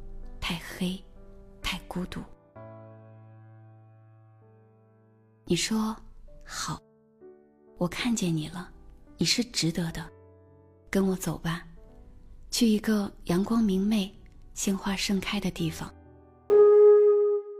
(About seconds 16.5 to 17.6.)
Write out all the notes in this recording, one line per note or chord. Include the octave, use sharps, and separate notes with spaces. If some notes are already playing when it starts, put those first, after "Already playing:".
Already playing: G#4